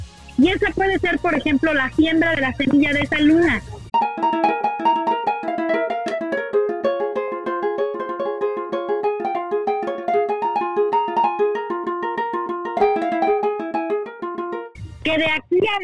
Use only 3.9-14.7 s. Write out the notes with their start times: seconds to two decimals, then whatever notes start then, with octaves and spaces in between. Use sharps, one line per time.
3.94 A#5
4.01 A#4 G#5
4.17 E4
4.23 A#5
4.33 E4
4.44 A#4 G#5
4.64 A#4 G#5
4.79 E4
4.85 A#5
4.96 E4
5.07 A#4 A#5
5.27 A#4 G#5
5.43 E4 F5
5.58 E4
5.69 A#4 E5
5.90 A#4 F5
6.06 E4
6.11 E5
6.21 E4
6.32 C#5
6.37 A#4
6.53 G#4 C5
6.69 F4
6.83 F4 C#5
7.00 G#4
7.15 G#4 C5
7.32 F4
7.46 F4 C5
7.63 G#4
7.78 G#4 C#5
7.94 F4
8.00 C5
8.09 F4
8.20 C#5
8.25 G#4
8.41 G#4 C5
8.57 F4
8.72 F4 C#5
8.89 G#4
9.03 G#4 G#5
9.20 F4 G5
9.35 F4 F5
9.51 G#4
9.67 G#4 G5
9.82 F4 C#5
9.98 F4
10.08 F5
10.14 G#4
10.29 G#4 G#5
10.42 F4 A#5
10.56 G#5
10.61 F4
10.76 G#4
10.92 G#4 A#5
11.08 F4
11.17 A#5
11.23 F4 G#5
11.39 G#4
11.55 A#4
11.70 F4
11.87 F4
12.03 A#4
12.17 A#4
12.33 F4
12.49 F4
12.65 A#4
12.77 F5
12.80 G#4 G5
12.96 E4
13.02 F5
13.12 E4
13.22 G#4 G5
13.43 G#4 G#5
13.59 E4
13.74 E4 G#5
13.90 G#4
14.06 A#4
14.22 F4
14.38 F4
14.52 A#4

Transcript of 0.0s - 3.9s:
Y esa puede ser, por ejemplo, la siembra de la semilla de esa luna,